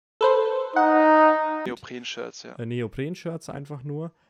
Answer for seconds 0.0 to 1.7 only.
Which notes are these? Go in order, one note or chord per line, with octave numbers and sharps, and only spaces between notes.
A4 B4 C5
D#4 F#5